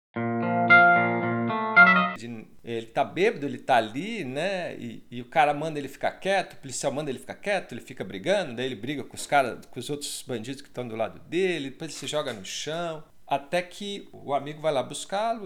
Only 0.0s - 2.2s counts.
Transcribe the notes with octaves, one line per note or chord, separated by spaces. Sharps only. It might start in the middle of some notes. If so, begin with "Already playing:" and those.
A#2
F3
F3 F5
A#2
A#2
A3
F#3 F5
E5
D#5